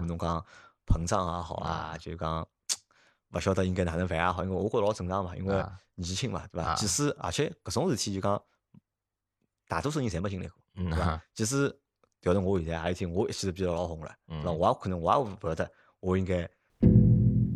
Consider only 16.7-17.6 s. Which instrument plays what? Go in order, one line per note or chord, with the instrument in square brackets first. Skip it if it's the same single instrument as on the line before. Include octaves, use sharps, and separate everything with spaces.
[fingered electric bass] A#1 E2 G#2 B2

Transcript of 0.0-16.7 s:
侬讲膨胀也好啊，就讲勿晓得应该哪能办也好，因为我觉老正常嘛，因为年轻嘛，对伐？即使而且搿种事体就讲。大多数人侪没经历过，对伐？即使调到我现在，有一天我一记头变得老红了，那我也可能我也勿晓得，我应该